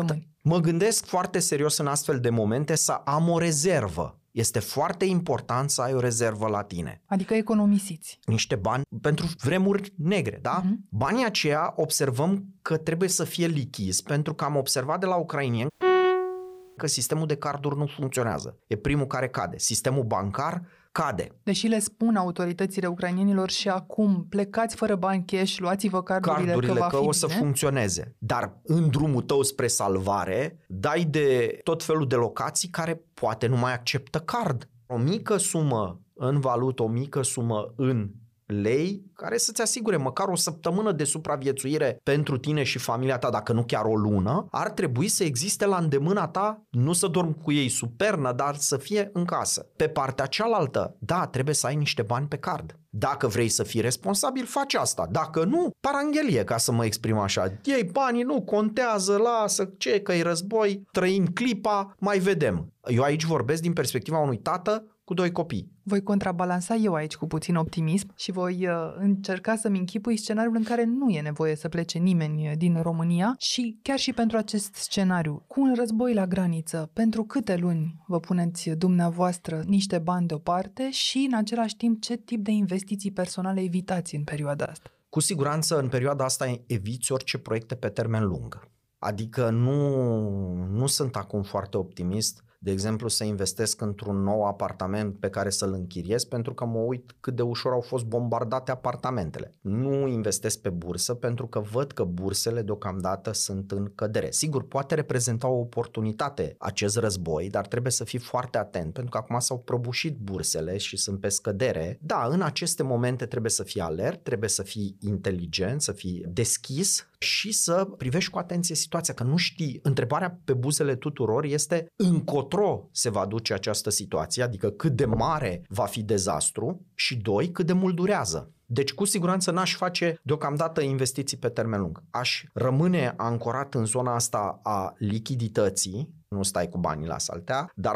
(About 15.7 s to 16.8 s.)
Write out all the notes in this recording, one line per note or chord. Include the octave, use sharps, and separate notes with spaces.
F#4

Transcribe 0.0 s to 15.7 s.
săptămâni? Mă gândesc foarte serios în astfel de momente să am o rezervă. Este foarte important să ai o rezervă la tine. Adică economisiți. Niște bani pentru vremuri negre, da? Uh-huh. Banii aceia observăm că trebuie să fie lichizi, pentru că am observat de la ucrainieni